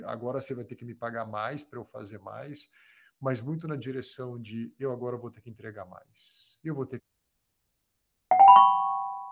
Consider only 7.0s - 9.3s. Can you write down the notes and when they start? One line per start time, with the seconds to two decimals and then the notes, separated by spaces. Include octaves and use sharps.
8.31 F#5
8.40 G5
8.48 B5
8.56 C#6